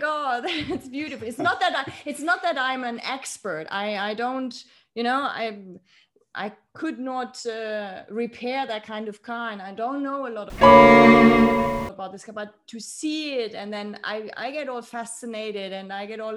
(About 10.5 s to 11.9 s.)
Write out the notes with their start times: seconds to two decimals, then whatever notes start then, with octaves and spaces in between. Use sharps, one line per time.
10.61 D2 A#3 C#5 B5 D6